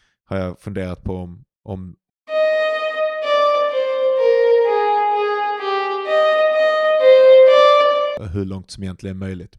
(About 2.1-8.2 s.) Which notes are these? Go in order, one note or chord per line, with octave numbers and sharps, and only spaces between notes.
D#5
D5
C5
A#4
G#4
G#4
G4
D#5
D#5
C5
D5